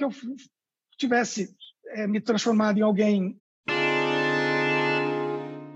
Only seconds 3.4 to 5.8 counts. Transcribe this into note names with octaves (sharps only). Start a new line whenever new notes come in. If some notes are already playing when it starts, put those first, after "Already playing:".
D3 C4 D4 D#4 F4 G#4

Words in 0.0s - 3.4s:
eu tivesse é, me transformado em alguém